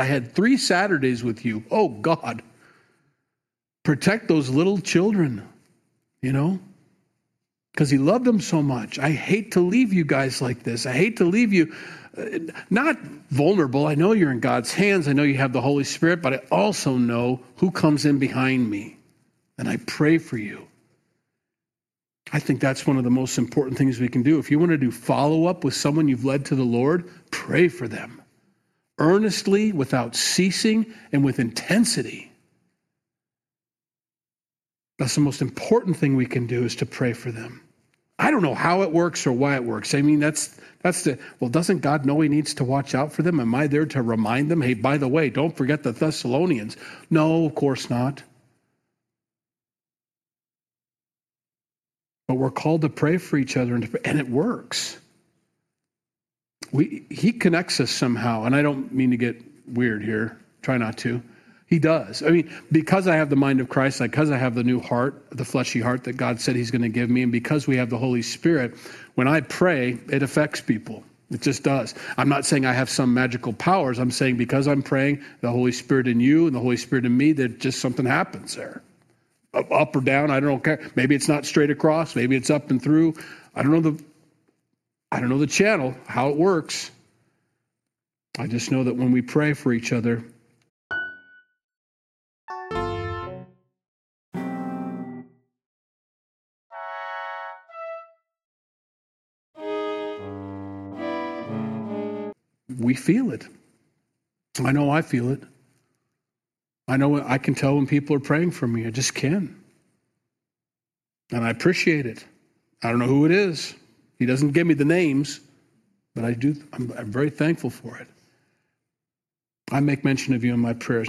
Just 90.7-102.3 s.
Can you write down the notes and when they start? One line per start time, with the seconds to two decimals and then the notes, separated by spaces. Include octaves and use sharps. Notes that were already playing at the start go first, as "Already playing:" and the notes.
90.91 F#6
92.48 F#4 A5
92.71 G1 E2 F4 A4
93.22 C3 F#3
94.34 E2 B2 F#3 A3 C4 D#4 G4
96.73 C#5 E5 F#5 G#5 A#5
97.70 E5
99.58 D#4 G#4
100.21 G2
100.95 B3 E4 D5
101.44 A2 C#3
101.85 G#3 D4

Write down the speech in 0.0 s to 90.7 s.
I had three Saturdays with you. Oh, God. Protect those little children, you know? Because he loved them so much. I hate to leave you guys like this. I hate to leave you uh, not vulnerable. I know you're in God's hands. I know you have the Holy Spirit, but I also know who comes in behind me. And I pray for you. I think that's one of the most important things we can do. If you want to do follow up with someone you've led to the Lord, pray for them earnestly, without ceasing, and with intensity. That's the most important thing we can do is to pray for them. I don't know how it works or why it works. I mean, that's that's the well, doesn't God know he needs to watch out for them? Am I there to remind them, hey, by the way, don't forget the Thessalonians? No, of course not. But we're called to pray for each other, and, and it works. We, he connects us somehow, and I don't mean to get weird here. Try not to. He does. I mean, because I have the mind of Christ, because I have the new heart, the fleshy heart that God said He's going to give me, and because we have the Holy Spirit, when I pray, it affects people. It just does. I'm not saying I have some magical powers. I'm saying because I'm praying, the Holy Spirit in you and the Holy Spirit in me, that just something happens there. Up or down, I don't care. Maybe it's not straight across. Maybe it's up and through. I don't know the. I don't know the channel, how it works. I just know that when we pray for each other,